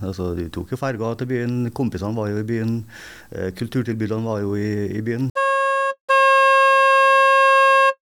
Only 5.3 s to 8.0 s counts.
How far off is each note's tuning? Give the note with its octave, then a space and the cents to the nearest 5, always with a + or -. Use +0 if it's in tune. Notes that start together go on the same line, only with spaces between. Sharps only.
C#5 -35
C#5 -45